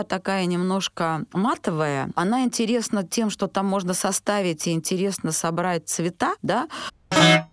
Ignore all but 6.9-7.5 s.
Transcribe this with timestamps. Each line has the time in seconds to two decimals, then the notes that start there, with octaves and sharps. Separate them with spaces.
7.12 F#3
7.16 D#4
7.20 E3